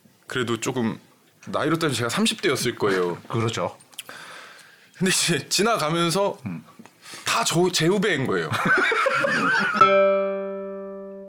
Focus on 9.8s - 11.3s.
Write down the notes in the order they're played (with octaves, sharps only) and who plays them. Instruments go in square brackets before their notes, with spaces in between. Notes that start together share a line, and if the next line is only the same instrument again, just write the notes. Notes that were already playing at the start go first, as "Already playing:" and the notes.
[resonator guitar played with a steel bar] G3 [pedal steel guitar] E6